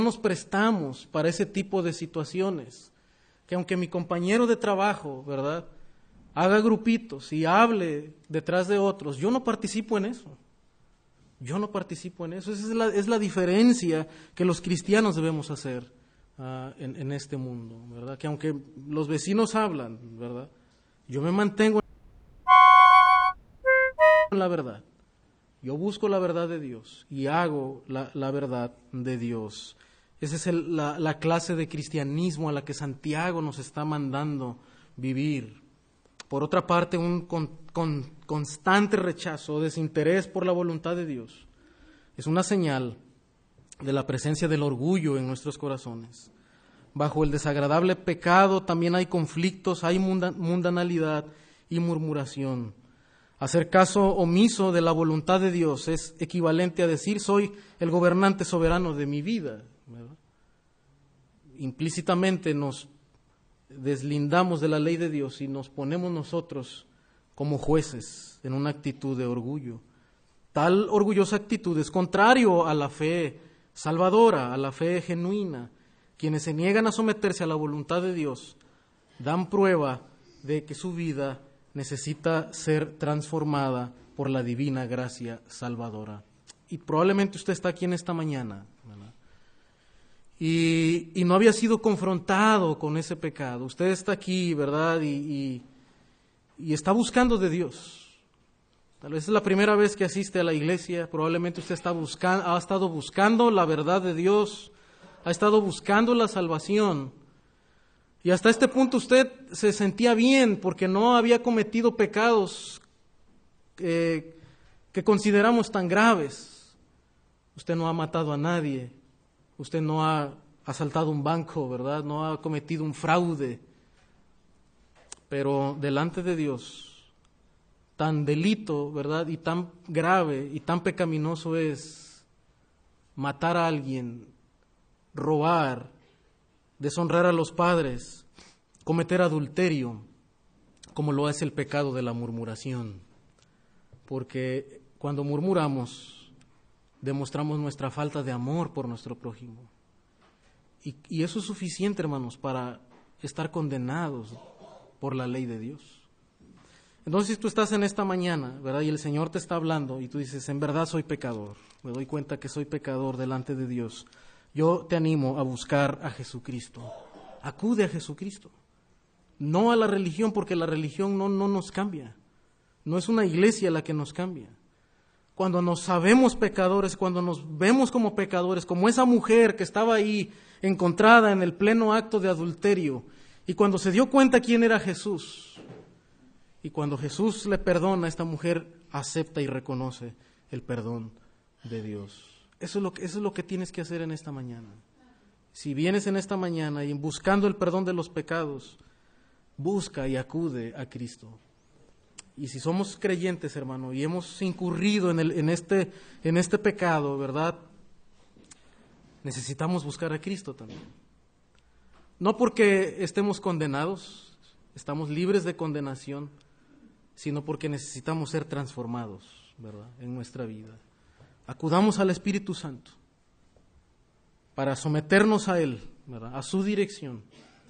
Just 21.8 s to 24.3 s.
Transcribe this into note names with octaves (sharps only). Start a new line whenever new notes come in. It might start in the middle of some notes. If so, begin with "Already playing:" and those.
F#5 C6 C#6 F#6
C5
D#5 B5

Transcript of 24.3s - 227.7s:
en la verdad. Yo busco la verdad de Dios y hago la, verdad de Dios. Esa es la, la, clase de cristianismo a la que Santiago nos está mandando vivir. Por otra parte, un con, con, constante rechazo desinterés por la voluntad de Dios es una señal de la presencia del orgullo en nuestros corazones. Bajo el desagradable pecado también hay conflictos, hay mundanalidad y murmuración. Hacer caso omiso de la voluntad de Dios es equivalente a decir soy el gobernante soberano de mi vida. Implícitamente nos deslindamos de la ley de Dios y nos ponemos nosotros como jueces en una actitud de orgullo. Tal orgullosa actitud es contrario a la fe salvadora, a la fe genuina. Quienes se niegan a someterse a la voluntad de Dios dan prueba de que su vida necesita ser transformada por la divina gracia salvadora. Y probablemente usted está aquí en esta mañana y, y, no había sido confrontado con ese pecado. Usted está aquí, ¿verdad? Y, y, y está buscando de Dios. Tal vez es la primera vez que asiste a la iglesia, probablemente usted está buscando, ha estado buscando la verdad de Dios, ha estado buscando la salvación. Y hasta este punto usted se sentía bien porque no había cometido pecados eh, que consideramos tan graves. Usted no ha matado a nadie, usted no ha asaltado un banco, ¿verdad? No ha cometido un fraude. Pero delante de Dios, tan delito, ¿verdad? Y tan grave y tan pecaminoso es matar a alguien, robar, deshonrar a los padres, cometer adulterio, como lo es el pecado de la murmuración. Porque cuando murmuramos, demostramos nuestra falta de amor por nuestro prójimo. Y, y eso es suficiente, hermanos, para estar condenados por la ley de Dios. Entonces, tú estás en esta mañana, ¿verdad? Y el Señor te está hablando y tú dices, en verdad soy pecador, me doy cuenta que soy pecador delante de Dios. Yo te animo a buscar a Jesucristo. Acude a Jesucristo. No a la religión, porque la religión no, no nos cambia. No es una iglesia la que nos cambia. Cuando nos sabemos pecadores, cuando nos vemos como pecadores, como esa mujer que estaba ahí encontrada en el pleno acto de adulterio, y cuando se dio cuenta quién era Jesús, y cuando Jesús le perdona, esta mujer acepta y reconoce el perdón de Dios. Eso es lo que, eso es lo que tienes que hacer en esta mañana. Si vienes en esta mañana y buscando el perdón de los pecados, busca y acude a Cristo. Y si somos creyentes, hermano, y hemos incurrido en, el, en, este, en este pecado, ¿verdad? Necesitamos buscar a Cristo también. No porque estemos condenados, estamos libres de condenación, sino porque necesitamos ser transformados, ¿verdad?, en nuestra vida. Acudamos al Espíritu Santo para someternos a Él, ¿verdad?, a su dirección,